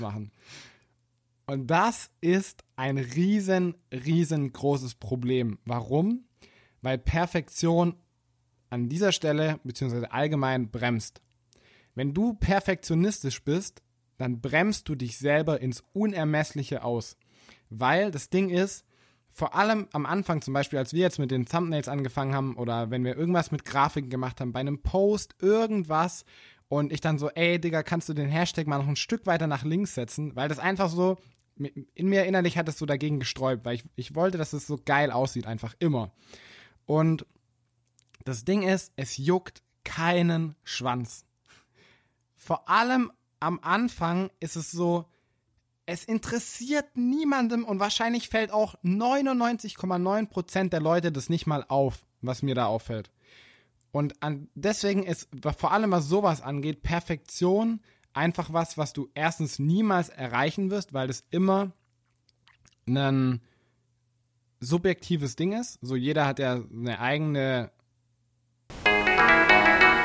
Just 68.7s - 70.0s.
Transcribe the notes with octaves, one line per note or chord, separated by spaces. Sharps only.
G#2 G#4
F#4
E3 A#3
E4
G#2 F#4
E4
E3 A#3 F#4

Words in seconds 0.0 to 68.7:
machen? Und das ist ein riesen, riesengroßes Problem. Warum? Weil Perfektion an dieser Stelle, beziehungsweise allgemein, bremst. Wenn du perfektionistisch bist, dann bremst du dich selber ins Unermessliche aus. Weil das Ding ist, vor allem am Anfang zum Beispiel, als wir jetzt mit den Thumbnails angefangen haben oder wenn wir irgendwas mit Grafiken gemacht haben, bei einem Post irgendwas und ich dann so, ey Digga, kannst du den Hashtag mal noch ein Stück weiter nach links setzen, weil das einfach so, in mir innerlich hat es so dagegen gesträubt, weil ich, ich wollte, dass es so geil aussieht, einfach immer. Und das Ding ist, es juckt keinen Schwanz. Vor allem am Anfang ist es so, es interessiert niemandem und wahrscheinlich fällt auch 99,9% der Leute das nicht mal auf, was mir da auffällt. Und an, deswegen ist vor allem was sowas angeht, Perfektion einfach was, was du erstens niemals erreichen wirst, weil das immer ein subjektives Ding ist. So jeder hat ja eine eigene